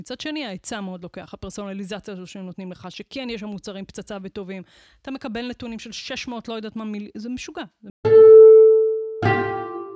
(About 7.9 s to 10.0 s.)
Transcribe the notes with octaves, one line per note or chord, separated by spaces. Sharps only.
A4
F4 G4